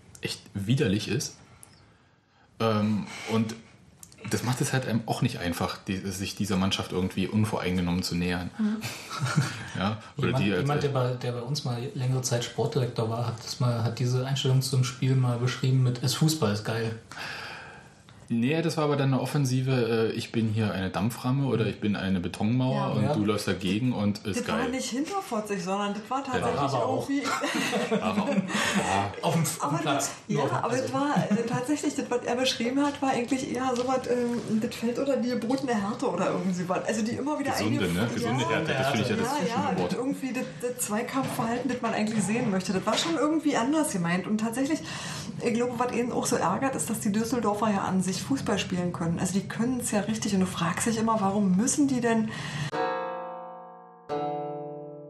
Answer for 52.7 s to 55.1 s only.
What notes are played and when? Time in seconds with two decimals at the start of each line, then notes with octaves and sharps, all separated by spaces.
52.72 F3 A#3 E4 F#4 B4 A5
54.09 D3 E3